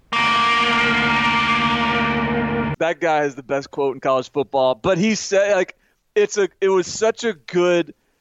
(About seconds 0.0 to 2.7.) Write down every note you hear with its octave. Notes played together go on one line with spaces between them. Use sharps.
D2 A#3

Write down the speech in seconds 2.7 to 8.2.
That guy is the best quote in college football. But he said like it's a it was such a good